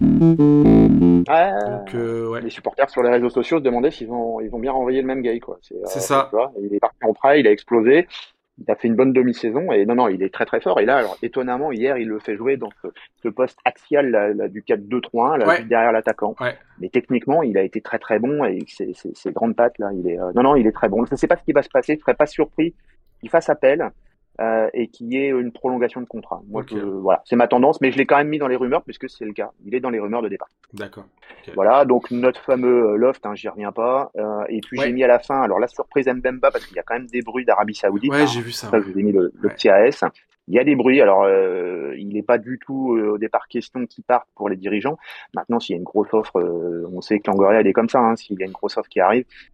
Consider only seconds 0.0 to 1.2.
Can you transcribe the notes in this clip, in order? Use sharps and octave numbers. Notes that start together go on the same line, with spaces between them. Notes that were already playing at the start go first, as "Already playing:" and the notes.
D#1
E3
D3
A1
D#1
F2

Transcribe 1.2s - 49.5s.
Ah, Donc, euh, ouais. Les supporters sur les réseaux sociaux se demandaient s'ils vont, ils vont bien renvoyer le même gars quoi. C'est euh, ça. Vois, il est parti en prêt, il a explosé il a fait une bonne demi-saison et non non il est très très fort. Et là alors étonnamment hier il le fait jouer dans ce, ce poste axial là, là, du 4-2-3-1 là, ouais. derrière l'attaquant. Ouais. mais techniquement il a été très très bon et ses, ses, ses grandes pattes là. Il est euh, non non il est très bon. Je ne sais pas ce qui va se passer. Je serais pas surpris qu'il fasse appel euh, et qu'il y ait une prolongation de contrat. Moi, okay. je, voilà, c'est ma tendance, mais je l'ai quand même mis dans les rumeurs puisque c'est le cas. Il est dans les rumeurs de départ. D'accord. Okay. Voilà, donc notre fameux loft, hein, j'y reviens pas. Euh, et puis ouais. j'ai mis à la fin, alors la surprise Mbemba parce qu'il y a quand même des bruits d'Arabie Saoudite. Ouais, hein, j'ai vu ça. ça je vous ai mis le, le petit AS. Il y a des bruits, alors euh, il n'est pas du tout euh, au départ question qu'il parte pour les dirigeants. Maintenant, s'il y a une grosse offre, euh, on sait que Langoria elle est comme ça. Hein, s'il y a une grosse offre qui arrive,